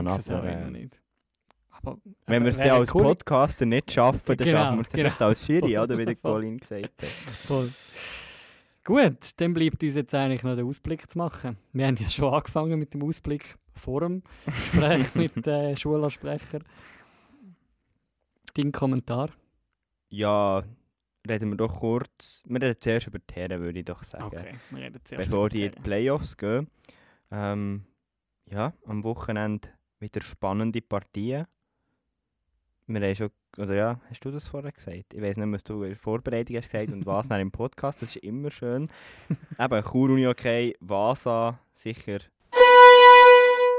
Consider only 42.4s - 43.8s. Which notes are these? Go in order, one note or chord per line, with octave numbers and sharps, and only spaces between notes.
B4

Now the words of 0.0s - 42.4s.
denke es auch aber, äh, nicht. Aber, wenn wir es wäre als cool. Podcaster nicht schaffen, dann Genau, schaffen wir es genau. vielleicht als Schiri, oder? Wie der. Colin gesagt hat. Voll. Gut, dann bleibt uns jetzt eigentlich noch den Ausblick zu machen. Wir haben ja schon angefangen mit dem Ausblick vor dem Gespräch mit äh, Schularsprecher. Dein Kommentar? Ja, reden wir doch kurz. Wir reden zuerst über die Herren, würde ich doch sagen. Okay, wir reden zuerst Bevor die in die Playoffs gehen. Ähm, ja, am Wochenende wieder spannende Partien. Wir haben schon, oder ja, hast du das vorher gesagt? Ich weiß nicht, was du in der Vorbereitung hast gesagt und was dann im Podcast, das ist immer schön. Eben, Chur Uni okay, Vasa, sicher